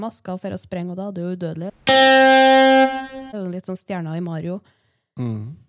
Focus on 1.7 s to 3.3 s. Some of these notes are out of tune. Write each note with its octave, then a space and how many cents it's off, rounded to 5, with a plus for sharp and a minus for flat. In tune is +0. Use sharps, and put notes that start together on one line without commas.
C4 +25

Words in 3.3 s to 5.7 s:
Du er Litt sånn stjerna i Mario. Mm.